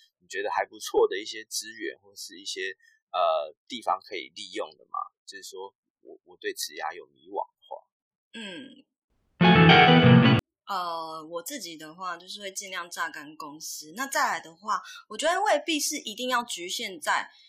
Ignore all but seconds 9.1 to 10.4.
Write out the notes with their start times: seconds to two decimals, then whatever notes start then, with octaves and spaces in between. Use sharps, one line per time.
9.41 F3 A3 F#4 G#5
9.55 F2 D3 E3 A4
9.69 G#4 A#4 E5 F#5 G5
9.88 E3 B3 B4
10.02 A2 C3 F3 A#3
10.23 A2 C3 A3 C#4 B4